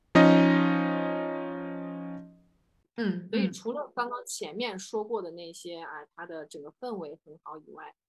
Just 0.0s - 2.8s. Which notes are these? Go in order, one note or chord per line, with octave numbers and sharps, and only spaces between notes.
F3 C#4 D#4 D#5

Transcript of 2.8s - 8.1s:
嗯，所以除了刚刚前面说过的那些啊，它的整个氛围很好以外，